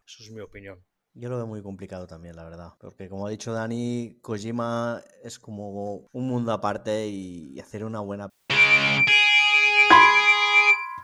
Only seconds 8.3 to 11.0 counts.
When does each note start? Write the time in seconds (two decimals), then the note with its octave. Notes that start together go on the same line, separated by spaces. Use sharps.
8.51 C#3 G#3 D7
9.08 G#4
9.90 B5 C6 G#6